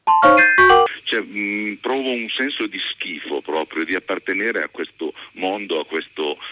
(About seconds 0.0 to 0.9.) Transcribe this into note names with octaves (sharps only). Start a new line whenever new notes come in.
A5 C6
D#4 C5 C#5 F5 C#6 F6
G6 A6 C7 D#7
F#4 C#6 G6 B6
A#4 F#5 G5 D6 F#7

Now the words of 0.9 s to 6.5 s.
Cioè, mh, provo un senso di schifo proprio di appartenere a questo mondo, a questo,